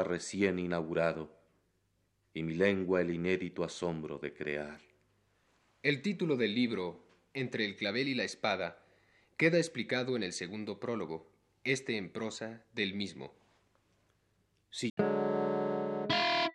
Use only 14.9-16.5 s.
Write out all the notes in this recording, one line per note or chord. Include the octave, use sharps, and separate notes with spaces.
D3 F#3 G#3
E4 F5